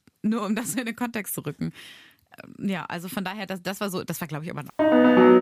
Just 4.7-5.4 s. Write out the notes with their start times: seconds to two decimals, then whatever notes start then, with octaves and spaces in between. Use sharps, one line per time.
4.79 D#4
4.92 B3
5.04 B3
5.17 F#3